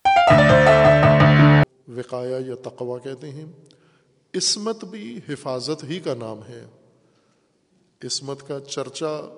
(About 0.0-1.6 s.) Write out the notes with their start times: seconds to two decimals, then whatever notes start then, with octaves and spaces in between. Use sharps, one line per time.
0.05 G5
0.16 F5
0.27 D2 E5
0.38 D5
0.49 D2 C5
0.66 A3 E5
0.85 D2 E5
1.03 D2 E5
1.20 D2
1.39 D3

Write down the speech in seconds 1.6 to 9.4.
وقایا یا تقوا کہتے ہیں۔ عصمت بھی حفاظت ہی کا نام ہے۔ عصمت کا چرچا